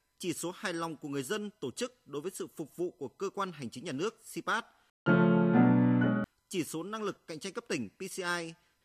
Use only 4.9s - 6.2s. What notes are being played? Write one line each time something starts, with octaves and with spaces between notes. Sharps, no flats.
C#3 F3 A3 C#4 F6
B2 F#3 B3 D4
G#3 C#4 F#6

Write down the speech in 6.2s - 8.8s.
chỉ số năng lực cạnh tranh cấp tỉnh PCI,